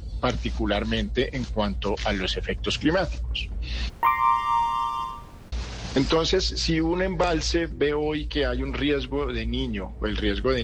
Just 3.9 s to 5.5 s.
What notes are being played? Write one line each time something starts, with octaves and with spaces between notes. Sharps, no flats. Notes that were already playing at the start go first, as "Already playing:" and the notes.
A#5 C6 D6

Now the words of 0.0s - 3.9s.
particularmente en cuanto a los efectos climáticos.